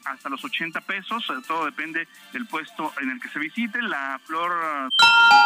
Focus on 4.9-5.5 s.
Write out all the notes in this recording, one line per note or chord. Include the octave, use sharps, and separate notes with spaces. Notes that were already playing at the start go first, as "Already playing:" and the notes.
Already playing: G7
A#5 F6
G#5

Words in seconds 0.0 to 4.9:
hasta los 80 pesos, eh, todo depende del puesto en el que se visite. La flor eh,